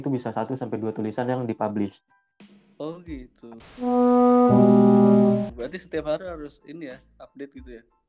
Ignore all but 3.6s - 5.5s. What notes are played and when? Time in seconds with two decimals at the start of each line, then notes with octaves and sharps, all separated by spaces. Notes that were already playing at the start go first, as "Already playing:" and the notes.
3.80 B3
4.49 B2 G3 G#3 B3